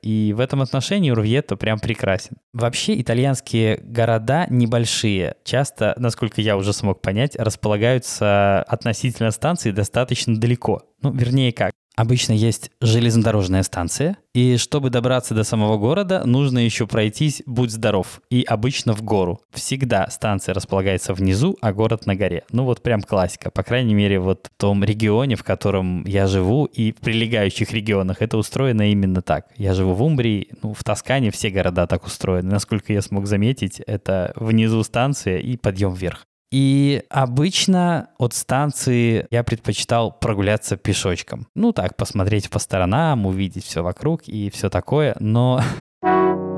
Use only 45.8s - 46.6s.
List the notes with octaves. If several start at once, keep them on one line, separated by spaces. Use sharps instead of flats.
F#2 D#3 F#3 E4 F#4